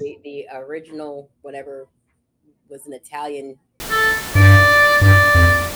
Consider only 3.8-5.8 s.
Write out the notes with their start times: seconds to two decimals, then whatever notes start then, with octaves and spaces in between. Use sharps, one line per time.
3.90 A4
4.35 G2 D5
5.01 G2 D5
5.35 F2